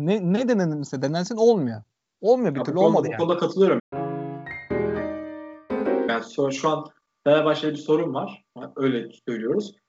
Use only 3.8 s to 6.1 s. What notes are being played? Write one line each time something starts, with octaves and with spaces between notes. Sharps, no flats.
C#3 E3
A#6 C7
E2 B2 G3 G#3
D#4 D5 D#5
G#3 A3 B3 C4
C4 C#4 E4 F#4 G4 A#4